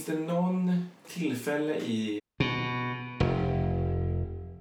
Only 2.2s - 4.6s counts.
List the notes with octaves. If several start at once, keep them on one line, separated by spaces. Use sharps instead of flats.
B2
F1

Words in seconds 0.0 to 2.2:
det någon tillfälle i